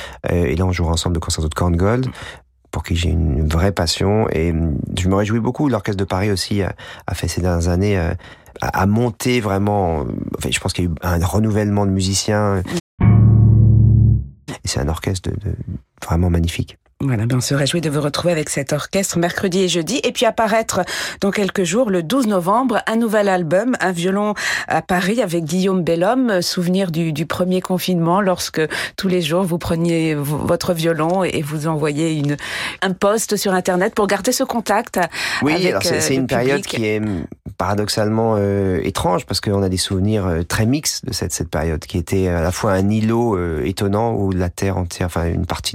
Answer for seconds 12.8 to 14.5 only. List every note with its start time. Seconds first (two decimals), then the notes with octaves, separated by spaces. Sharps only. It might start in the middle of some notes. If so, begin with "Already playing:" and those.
13.01 C#2 A2 F#3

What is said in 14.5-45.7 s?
et c'est un orchestre de, vraiment magnifique. Voilà, bien on se réjouit de vous retrouver avec cet orchestre mercredi et jeudi. Et puis apparaître dans quelques jours, le 12 novembre, un nouvel album, un violon à Paris avec Guillaume Bellhomme, souvenir du, du premier confinement lorsque tous les jours vous preniez votre violon et vous envoyiez une, un post sur Internet pour garder ce contact. Oui, alors c'est euh, une période qui est paradoxalement euh, étrange parce qu'on a des souvenirs euh, très mixtes de cette, cette période qui était à la fois un îlot étonnant où la Terre entière, enfin une partie